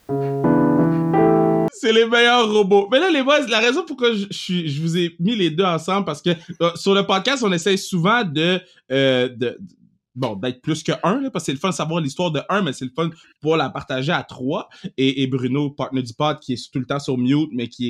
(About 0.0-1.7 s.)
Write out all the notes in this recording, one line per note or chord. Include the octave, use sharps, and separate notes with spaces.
C#3
E3 B3 D4
E3
A3 E4 G4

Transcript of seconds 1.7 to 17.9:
les meilleurs robots. Mais là, les boys, la raison pourquoi je, je, vous ai mis les deux ensemble, parce que euh, sur le podcast, on essaye souvent de, euh, de bon, d'être plus que un, là, parce que c'est le fun de savoir l'histoire de un, mais c'est le fun pour la partager à trois. Et, et Bruno, partenaire du pod, qui est tout le temps sur mute, mais qui